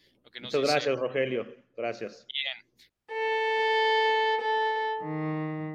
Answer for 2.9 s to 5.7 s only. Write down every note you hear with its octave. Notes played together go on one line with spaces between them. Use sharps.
A4
A4
D#3